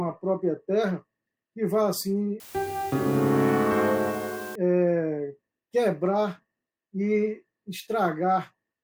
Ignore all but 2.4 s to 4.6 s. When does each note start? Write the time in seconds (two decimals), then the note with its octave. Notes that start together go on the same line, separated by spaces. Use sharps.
2.55 G4
2.92 G#2 C#3 A3 F#4
3.71 C5